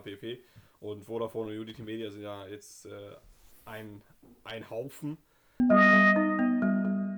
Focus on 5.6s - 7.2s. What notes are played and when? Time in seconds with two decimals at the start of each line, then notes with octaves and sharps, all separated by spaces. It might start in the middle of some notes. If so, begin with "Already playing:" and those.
Already playing: B3
5.70 G3 D#5
5.93 G3
6.16 D#4
6.39 B3
6.62 G3
6.85 G3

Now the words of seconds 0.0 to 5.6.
pp. Und Vodafone und Unity Media sind ja jetzt äh, ein, ein Haufen.